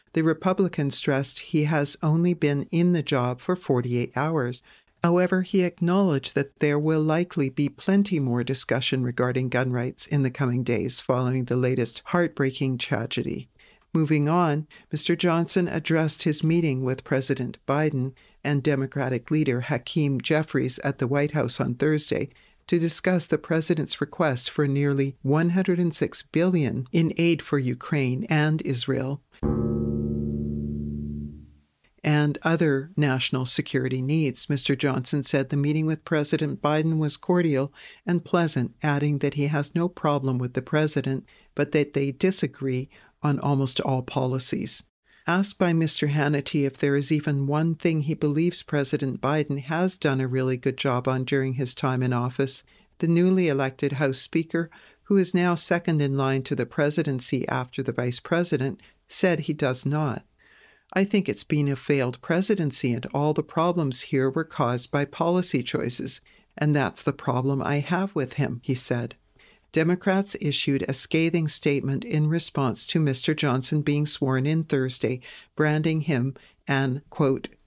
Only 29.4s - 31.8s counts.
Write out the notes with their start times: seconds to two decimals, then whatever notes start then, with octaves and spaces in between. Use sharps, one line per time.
29.43 D2 A#2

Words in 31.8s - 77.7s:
and other national security needs. Mr. Johnson said the meeting with President Biden was cordial and pleasant, adding that he has no problem with the president, but that they disagree on almost all policies. Asked by Mr. Hannity if there is even one thing he believes President Biden has done a really good job on during his time in office, the newly elected House Speaker, who is now second in line to the presidency after the vice president, said he does not. I think it's been a failed presidency, and all the problems here were caused by policy choices. And that's the problem I have with him, he said. Democrats issued a scathing statement in response to Mr. Johnson being sworn in Thursday, branding him an, quote,